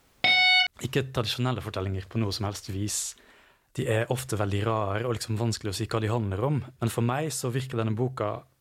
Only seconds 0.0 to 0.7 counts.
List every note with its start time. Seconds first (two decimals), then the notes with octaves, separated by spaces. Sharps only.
0.25 F#5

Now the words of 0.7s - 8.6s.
ikke tradisjonelle fortellinger på noe som helst vis. De er ofte veldig rare og liksom vanskelig å si hva de handler om. Men for meg så virker denne boka